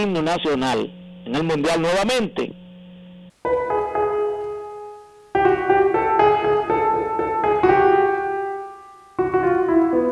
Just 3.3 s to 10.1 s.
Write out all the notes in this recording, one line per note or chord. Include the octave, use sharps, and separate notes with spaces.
B4
G#4
G#4
G4
F#4
G4
A4
G#4
G#4
A4
A4
A4
G#4
F#4
G4
F#4
F#4
F4
E4
B3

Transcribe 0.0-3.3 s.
himno nacional en el mundial nuevamente